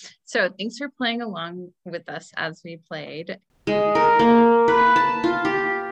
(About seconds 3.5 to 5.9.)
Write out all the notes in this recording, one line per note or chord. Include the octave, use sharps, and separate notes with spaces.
G#3
A#4
A#3
B4
A5
F4
G4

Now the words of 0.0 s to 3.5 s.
So thanks for playing along with us as we played.